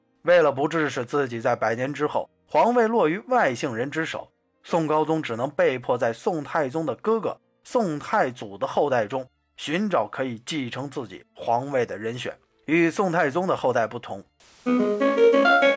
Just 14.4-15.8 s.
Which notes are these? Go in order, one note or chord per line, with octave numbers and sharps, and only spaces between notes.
B3
G#3
C#4
A#4
C#4
F5
C#5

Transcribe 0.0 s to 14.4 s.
为了不致使自己在百年之后皇位落于外姓人之手，宋高宗只能被迫在宋太宗的哥哥宋太祖的后代中寻找可以继承自己皇位的人选。与宋太宗的后代不同，